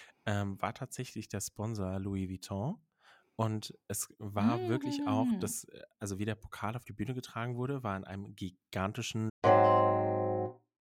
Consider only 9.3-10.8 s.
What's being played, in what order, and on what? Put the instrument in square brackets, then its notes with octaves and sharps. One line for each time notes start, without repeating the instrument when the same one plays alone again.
[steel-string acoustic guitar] G#2 F#3 C4